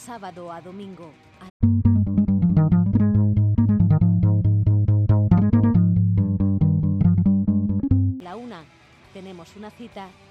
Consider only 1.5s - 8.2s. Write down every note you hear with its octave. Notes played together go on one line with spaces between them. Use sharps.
G2 A#3
G2 A#3
G#3
G2 G3
G#3
G2 G3
F3
G2
D#3
G#2 F3
G3
G#2 A#3
G#3
G#2
G#2
G#2 A#3
G#3
G#2 F3
D#3
G#2 F3
G#2
G#2
G#2
G#2
G#2
G#2 F3
G3
G#3
G#2 A#3
A#3
G#2 F3
G#2
G2
G2
G2 D#3
G2
D#3
G2 F3
F3
G2 G3
G2 G#3
G2
C#4
G2 C4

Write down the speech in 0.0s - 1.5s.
sábado a domingo a